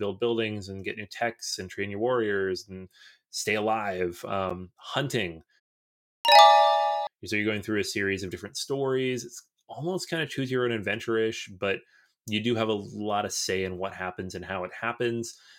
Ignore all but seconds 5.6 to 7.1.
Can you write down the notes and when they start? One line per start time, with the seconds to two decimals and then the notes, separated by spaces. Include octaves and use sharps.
6.25 A#5
6.28 D5
6.32 G#5
6.35 E5
6.39 D6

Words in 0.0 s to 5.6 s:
build buildings and get new techs and train your warriors and stay alive. Um, hunting.